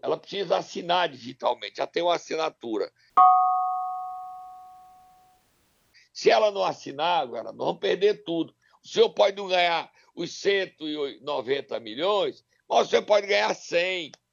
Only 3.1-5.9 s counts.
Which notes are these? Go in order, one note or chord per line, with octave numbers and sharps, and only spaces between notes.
F#5 C#6 D#6